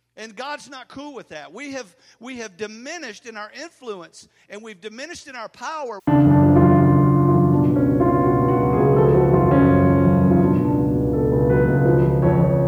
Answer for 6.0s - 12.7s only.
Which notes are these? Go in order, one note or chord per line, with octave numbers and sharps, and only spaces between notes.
C#3 D4
F#2
D4
F3
F4
F#2
C#3 F4
F#2
F#4
F3
F4
F#2
B2 D4
C#2
C#4
F#3
F4
C#2
B2 F#4
C#2
F#4
F#3
G#4
C#2
F3 A4
F3 F#4
F#2 F4
F#2 C#4
F3
F3
F#2
F#2
F4
B2 D4
C#2
D4
F#3
F#4
C#2
B2 A4
C#2
F#3 B4
C#2
F3
F3
F2 C#5
F2